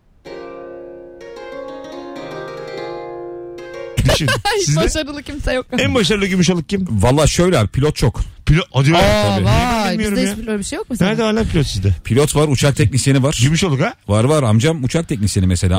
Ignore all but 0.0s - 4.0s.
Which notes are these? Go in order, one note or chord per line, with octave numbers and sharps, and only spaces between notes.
C#3 F3 G#3 G4 A#4
A#4 C#5
G#4 C5
C#4
D#4
D#4
C#4 F4
C3 D#3 G#3 D#4 G4
D#4 G4
A#4
G#4
G4
F4 G#4
G#4 C5
A#4 C#5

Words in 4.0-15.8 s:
Düşün. Hiç Sizde başarılı kimse yok. en başarılı gümüşoluk kim? Valla şöyle abi pilot çok. Pilot. Hadi Aa ya. vay bilmiyorum bizde ya. hiç böyle bir şey yok mesela. Nerede var lan pilot sizde? Pilot var uçak teknisyeni var. Gümüşoluk ha? Var var amcam uçak teknisyeni mesela.